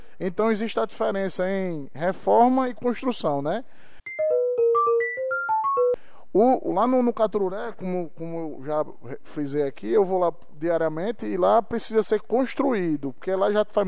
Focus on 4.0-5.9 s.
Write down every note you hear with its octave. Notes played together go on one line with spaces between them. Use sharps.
C7
D#5
B4
A#4
D6
A#4
B6
C5
F6
A5
C#6
B4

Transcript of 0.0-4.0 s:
Então existe a diferença em reforma e construção, né?